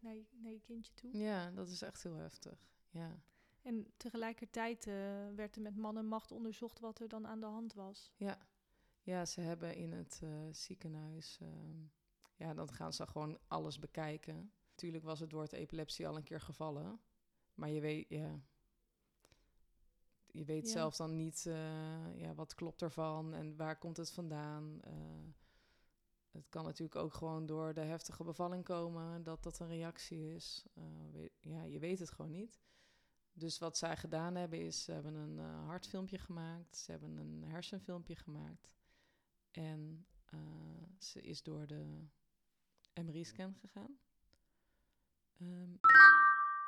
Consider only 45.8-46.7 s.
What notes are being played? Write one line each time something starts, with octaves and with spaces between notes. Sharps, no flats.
E6
A#6
G6
D6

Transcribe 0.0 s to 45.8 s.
naar je, naar je kindje toe. Ja, dat is echt heel heftig. Ja. En tegelijkertijd eh, werd er met man en macht onderzocht wat er dan aan de hand was. Ja, ja ze hebben in het eh, ziekenhuis. ehm, ja, dan gaan ze gewoon alles bekijken. Natuurlijk was het woord epilepsie al een keer gevallen. Maar je weet, ja. Je weet Ja. zelf dan niet eh, ja, wat klopt ervan en waar komt het vandaan. Eh, het kan natuurlijk ook gewoon door de heftige bevalling komen dat dat een reactie is. Eh, ja, je weet het gewoon niet. Dus wat zij gedaan hebben is, ze hebben een hartfilmpje gemaakt, ze hebben een hersenfilmpje gemaakt. En ze is door de MRI-scan gegaan. Ehm,